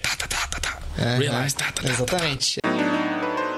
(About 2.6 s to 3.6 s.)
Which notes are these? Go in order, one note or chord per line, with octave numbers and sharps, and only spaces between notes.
A2 F#3 B3 D#4
D4
D#4
B4
C5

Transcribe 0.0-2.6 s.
Tá, tá, tá, tá, tá. Aham. Realize. Tá, tá, tá. Exatamente.